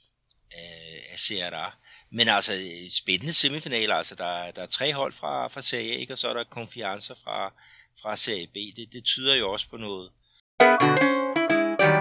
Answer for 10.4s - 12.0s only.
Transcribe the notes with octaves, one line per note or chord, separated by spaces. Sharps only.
B3 G#4 A#4 B4 E5 F#5
B2 D3 F#4
C#4 C5
E4
G#3 E4
D#3 F#3 G3 G4 D5